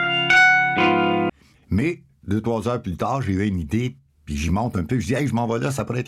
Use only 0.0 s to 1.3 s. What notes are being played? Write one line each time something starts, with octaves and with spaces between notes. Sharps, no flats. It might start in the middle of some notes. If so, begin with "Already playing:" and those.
Already playing: C#3 F3 B3 F5
F#5
G#2 F3 B3 F4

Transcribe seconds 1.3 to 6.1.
Mais, deux, trois heures plus tard, j'ai eu une idée, puis j'y monte un peu, je dis, hey, je m'en vais là, ça pourrait être